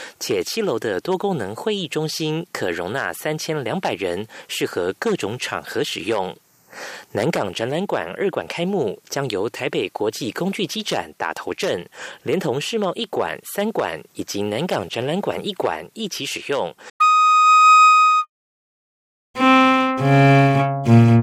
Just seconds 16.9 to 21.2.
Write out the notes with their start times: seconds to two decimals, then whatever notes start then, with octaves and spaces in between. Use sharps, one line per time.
17.00 D#6
19.38 C4
20.01 C#3
20.86 A#2